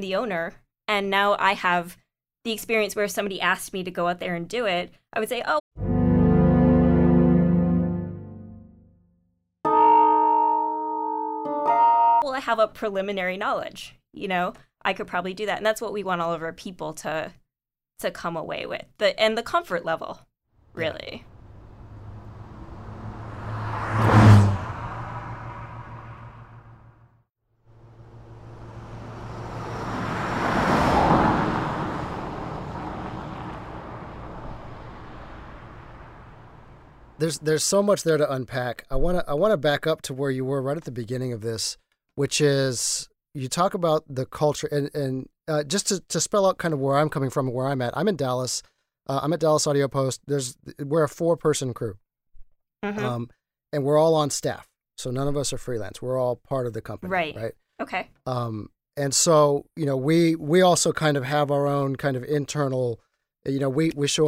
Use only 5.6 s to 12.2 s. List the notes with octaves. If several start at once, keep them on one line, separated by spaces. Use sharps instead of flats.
G1 D2 F3 B3
D#4 A4 A5 D6
D4
F5 A#5 D#6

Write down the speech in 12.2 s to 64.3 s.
well, I have a preliminary knowledge. You know, I could probably do that. And that's what we want all of our people to to come away with. The and the comfort level, really. There's there's so much there to unpack. I want to I want to back up to where you were right at the beginning of this, which is you talk about the culture and and uh, just to, to spell out kind of where I'm coming from and where I'm at. I'm in Dallas. Uh, I'm at Dallas Audio Post. There's we're a four person crew, Mhm. um, and we're all on staff. So none of us are freelance. We're all part of the company, Right. Right. Okay. Um, and so you know we we also kind of have our own kind of internal you know we we show